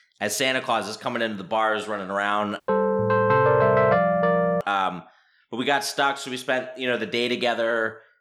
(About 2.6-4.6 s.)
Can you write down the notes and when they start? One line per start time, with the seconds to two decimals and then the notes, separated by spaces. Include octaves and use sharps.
2.68 G3 A4 C5
2.99 A2
3.10 A4 C5
3.30 C3 A4 C5
3.46 A#4 D5
3.60 G3 C5 E5
3.77 C5 E5
3.91 F3 D5 F5
4.23 F3 A#4 D5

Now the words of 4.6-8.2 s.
Um, but we got stuck, so we spent you know the day together